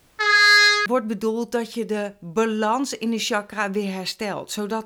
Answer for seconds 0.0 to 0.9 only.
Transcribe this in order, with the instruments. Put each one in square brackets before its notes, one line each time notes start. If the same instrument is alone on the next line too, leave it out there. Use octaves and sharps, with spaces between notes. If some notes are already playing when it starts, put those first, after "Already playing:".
[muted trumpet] G#4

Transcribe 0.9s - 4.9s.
wordt bedoeld dat je de balans in de chakra weer herstelt, zodat